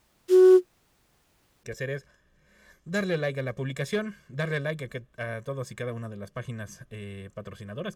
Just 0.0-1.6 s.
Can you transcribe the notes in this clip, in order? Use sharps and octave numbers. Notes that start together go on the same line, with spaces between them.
F#4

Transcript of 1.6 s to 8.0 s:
que hacer es darle like a la publicación, darle like a, que- a todas y cada una de las páginas eh, patrocinadoras,